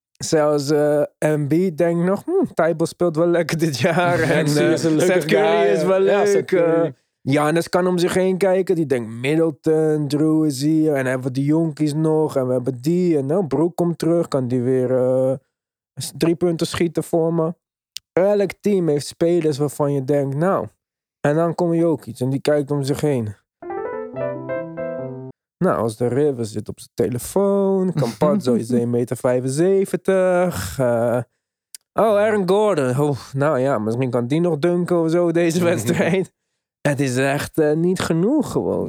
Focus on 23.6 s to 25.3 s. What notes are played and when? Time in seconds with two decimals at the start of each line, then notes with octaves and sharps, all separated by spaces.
23.62 F4
23.70 G4
23.77 A4
23.85 B4
23.92 B3 A4 C5
24.13 C3 E5
24.20 B4 D5
24.35 E4
24.49 C5 E5
24.56 E3
24.77 B3 C5 E5
24.98 C3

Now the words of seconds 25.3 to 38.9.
Nou, als de Rivers zit op zijn telefoon. Campazzo is 1,75 meter. eh, oh, Aaron Gordon. Oh, nou ja, misschien kan die nog dunken of zo deze wedstrijd. Het is echt eh, niet genoeg gewoon.